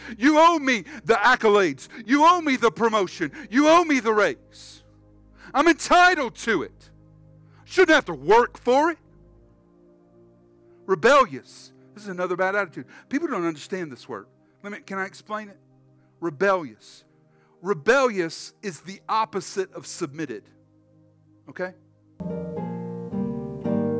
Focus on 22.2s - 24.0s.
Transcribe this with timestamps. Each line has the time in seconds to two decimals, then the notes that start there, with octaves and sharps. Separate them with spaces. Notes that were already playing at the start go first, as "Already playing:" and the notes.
Already playing: F2 D#3 G3
22.30 A#4 D5
22.56 A#2 F3 A#3 G#4 C5
23.11 D2 C3 G3 A#3
23.64 G#2 D#3 G3 A#3 A#4 D5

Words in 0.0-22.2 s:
You owe me the accolades. You owe me the promotion. You owe me the raise. I'm entitled to it. Shouldn't have to work for it. Rebellious. This is another bad attitude. People don't understand this word. Let me, can I explain it? Rebellious. Rebellious is the opposite of submitted. Okay?